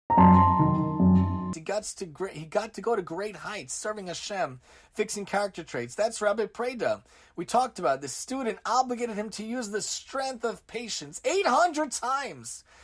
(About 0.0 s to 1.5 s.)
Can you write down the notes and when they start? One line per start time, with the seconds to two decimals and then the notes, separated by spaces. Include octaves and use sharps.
0.10 A#5
0.17 F#2 A5 C6
0.59 D#3
1.00 F#2